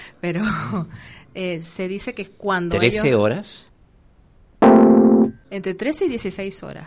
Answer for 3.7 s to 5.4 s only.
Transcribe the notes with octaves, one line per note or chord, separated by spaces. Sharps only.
A3 A#3 C4 F4 G4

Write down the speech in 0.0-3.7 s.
Pero eh, se dice que es cuando ¿13 ellos- horas?